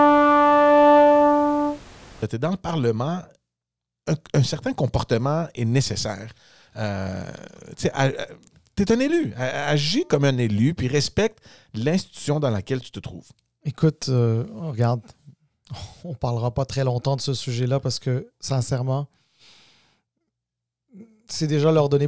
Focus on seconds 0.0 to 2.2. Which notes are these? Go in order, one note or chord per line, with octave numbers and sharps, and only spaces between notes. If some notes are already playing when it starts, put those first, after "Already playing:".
Already playing: D4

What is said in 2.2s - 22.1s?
tu es dans le Parlement. Un, un certain comportement est nécessaire. Euh, tu es un élu. Agis comme un élu, puis respecte l'institution dans laquelle tu te trouves. Écoute, euh, regarde, on parlera pas très longtemps de ce sujet-là parce que, sincèrement, c'est déjà leur donner